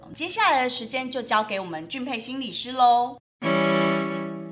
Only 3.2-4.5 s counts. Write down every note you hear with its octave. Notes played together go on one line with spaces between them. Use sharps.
E3 G3 C#4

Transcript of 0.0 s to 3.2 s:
接下来的时间就交给我们俊佩心理师喽。